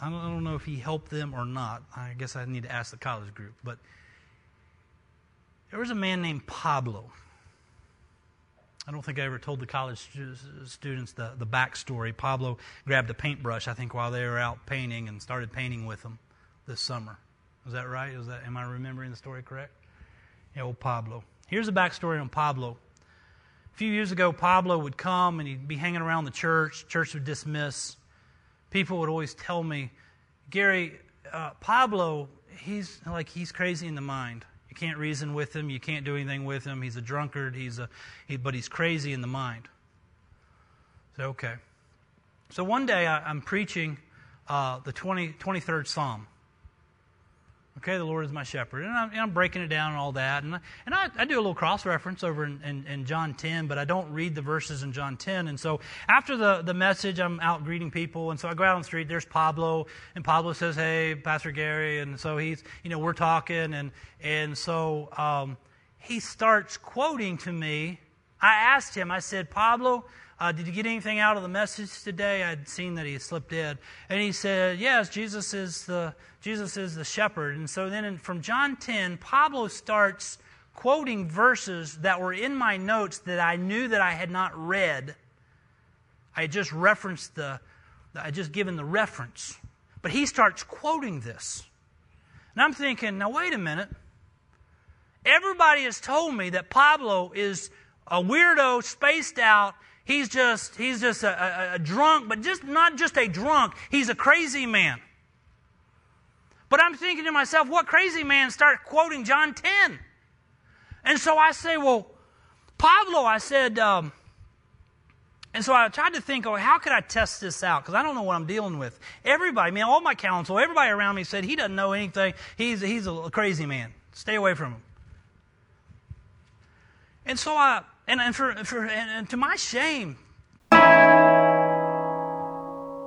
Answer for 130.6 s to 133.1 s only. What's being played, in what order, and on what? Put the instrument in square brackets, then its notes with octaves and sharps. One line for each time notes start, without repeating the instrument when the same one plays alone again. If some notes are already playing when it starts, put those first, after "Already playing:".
[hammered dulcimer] E3 C#4 D#4 [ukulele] E4 [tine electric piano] G#5 B5